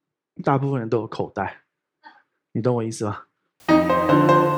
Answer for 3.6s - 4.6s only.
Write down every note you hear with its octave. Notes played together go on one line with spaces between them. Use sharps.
F2 D#4
C5
D3 F3 C5
C5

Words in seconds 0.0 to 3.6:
大部分人都有口袋。你懂我意思吗？